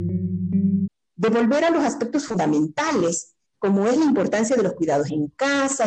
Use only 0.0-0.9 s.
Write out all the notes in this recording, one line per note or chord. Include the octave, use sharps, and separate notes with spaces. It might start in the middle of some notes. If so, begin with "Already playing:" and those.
Already playing: G2 E3 F3
F#3
G3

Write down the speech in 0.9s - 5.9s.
de volver a los aspectos fundamentales como es la importancia de los cuidados en casa